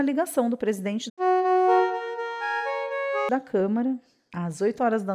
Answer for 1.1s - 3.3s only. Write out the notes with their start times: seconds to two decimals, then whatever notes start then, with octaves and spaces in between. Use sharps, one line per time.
1.20 F#4
1.44 F#4
1.68 A#4
1.93 A#4
2.17 A#4
2.41 G#5
2.66 C#5
2.90 C#5
3.14 G#4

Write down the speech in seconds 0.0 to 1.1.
ligação do presidente